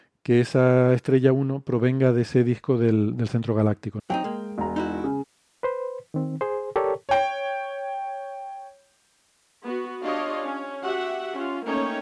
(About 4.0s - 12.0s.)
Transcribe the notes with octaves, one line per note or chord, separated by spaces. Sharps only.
F#3 C4 D#4 G5
G#3 A#3
E1 A#5
D#4 E4 F#4
C#3
B4 C5
D#3 C4
G#4 C5
G4 A4 A#4 C#5 D5
C#5 G5
B3 F#4
D4 F4 G4 C#5 D#5 F5
C#4
F#4 G4 E5 F#5
C#4 F4
A3 A#3 C#4 D#4 C#5 G5